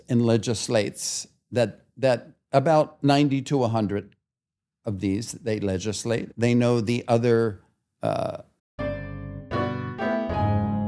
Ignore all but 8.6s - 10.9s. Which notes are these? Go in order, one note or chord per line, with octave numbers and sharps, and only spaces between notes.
G1 C#3 C4 D5
G2 B2 D3 B3 F#4 D5
A3 B3 E4 G4
F#1 F2 G#2 G#3 G#5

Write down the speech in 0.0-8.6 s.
and legislates that that about 90 to 100 of these they legislate. They know the other uh,